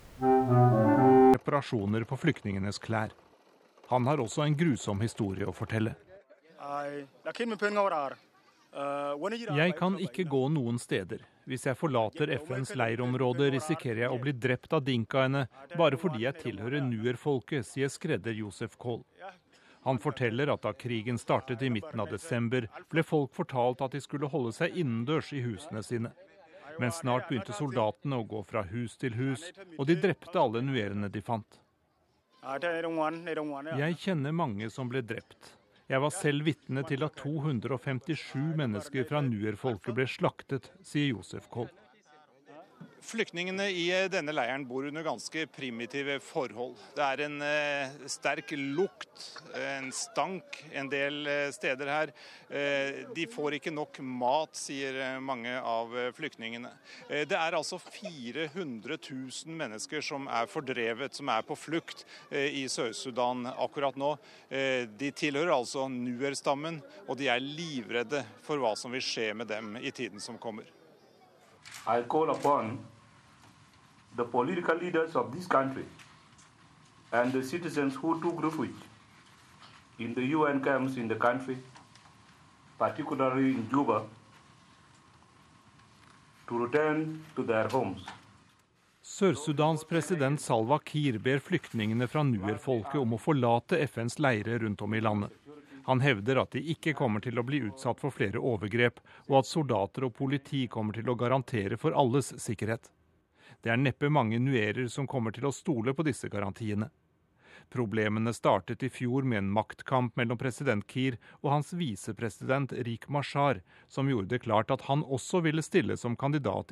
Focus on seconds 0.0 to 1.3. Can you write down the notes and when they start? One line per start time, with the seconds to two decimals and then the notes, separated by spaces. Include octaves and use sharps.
0.18 C3 C4
0.44 B2 B3
0.69 A2 A3
0.84 D4
0.96 C3 C4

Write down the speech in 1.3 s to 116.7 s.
reparasjoner på flyktningenes klær. Han har også en grusom historie å fortelle. Jeg kan ikke gå noen steder. Hvis jeg forlater FNs leirområde, risikerer jeg å bli drept av dinkaene bare fordi jeg tilhører nuerfolket, sier skredder Josef Kohl. Han forteller at da krigen startet i midten av desember, ble folk fortalt at de skulle holde seg innendørs i husene sine. Men snart begynte soldatene å gå fra hus til hus, og de drepte alle nuerene de fant. Jeg kjenner mange som ble drept. Jeg var selv vitne til at 257 mennesker fra Nuer-folket ble slaktet, sier Josef Koll. Flyktningene i eh, denne leiren bor under ganske primitive forhold. Det er en eh, sterk lukt, en stank en del eh, steder her. De får ikke nok mat, sier mange av flyktningene. det er altså 400 000 mennesker som er fordrevet, som er på flukt i Sør-Sudan akkurat nå. de tilhører altså nuer-stammen, og de er livredde for hva som vil skje med dem i tiden som kommer. I call upon the political leaders of this country and the citizens who took refuge in the UN camps in the country, particularly in Juba, to return to their homes. Sør-Sudans president Salwa Kiir ber flyktningene fra nuer-folket om å forlate FNs leirer rundt om i landet. Han hevder at de ikke kommer til å bli utsatt for flere overgrep, og at soldater og politi kommer til å garantere for alles sikkerhet. Det er neppe mange nuerer som kommer til å stole på disse garantiene. Problemene startet i fjor med en maktkamp mellom president Kiir og hans visepresident Rik Mashar, som gjorde det klart at han også ville stille som kandidat